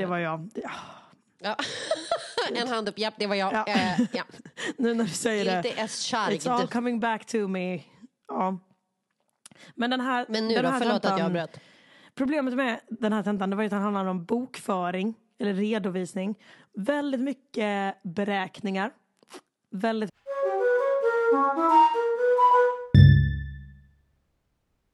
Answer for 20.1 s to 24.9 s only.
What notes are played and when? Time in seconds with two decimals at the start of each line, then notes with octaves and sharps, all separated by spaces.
20.27 C#5
20.44 G4
20.59 B4
20.79 C#5
21.02 A#4
21.31 C#4
21.56 E4
21.70 A#5
21.94 A#4
22.16 B4
22.38 B5
22.53 B4
22.95 C#2 G2 A6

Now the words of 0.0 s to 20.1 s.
Eh, var jag. Ja. Ja. en hand upp, japp det var jag. Ja. Eh, ja. Nu när du säger det. Lite S-kärgd. It's all coming back to me. Ja. Men den här, Men nu den då, här förlåt att jag tentan- avbröt. Problemet med den här tentan det var ju att den handlade om bokföring eller redovisning. Väldigt mycket beräkningar. Väldigt